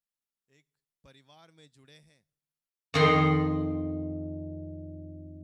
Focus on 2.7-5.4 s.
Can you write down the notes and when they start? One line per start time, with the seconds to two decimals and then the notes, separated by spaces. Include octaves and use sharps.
2.94 F2 D#3 C6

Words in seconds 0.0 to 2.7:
एक परिवार में जुड़े हैं।